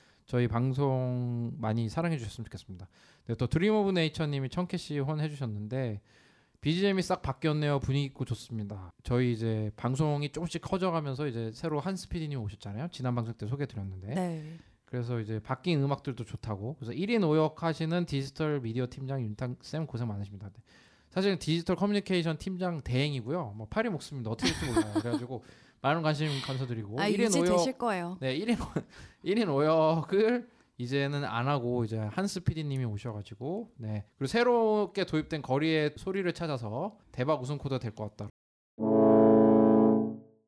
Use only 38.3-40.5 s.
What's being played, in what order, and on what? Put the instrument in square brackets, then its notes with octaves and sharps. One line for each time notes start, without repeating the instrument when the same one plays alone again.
[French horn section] A2 C#3 A3